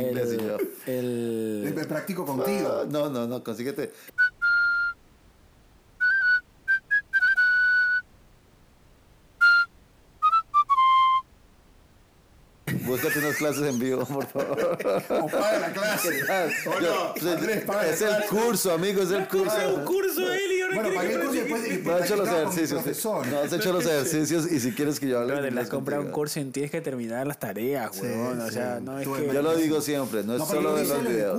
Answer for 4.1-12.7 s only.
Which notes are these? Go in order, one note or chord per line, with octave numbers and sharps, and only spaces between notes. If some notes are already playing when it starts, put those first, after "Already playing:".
F#6
F6
F#6
G6
F#6
G6
G#6
G6
F#6
G6
F#6
F6
D#6
E6
D6
C#6
C6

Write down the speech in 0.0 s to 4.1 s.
en inglés? Y yo, el, Me practico contigo. "Ah, no, no, no, consíguete,